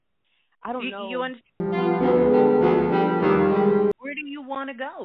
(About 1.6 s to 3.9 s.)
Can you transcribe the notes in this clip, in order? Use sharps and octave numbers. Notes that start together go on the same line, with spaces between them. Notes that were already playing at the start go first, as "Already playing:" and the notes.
Already playing: F3 G3
B3 F4
D2 B3
G#3
D3 G3
D2 F3
D3 G3
D#2 G3
D#3 G3 G#3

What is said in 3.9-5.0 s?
Where do you want to go?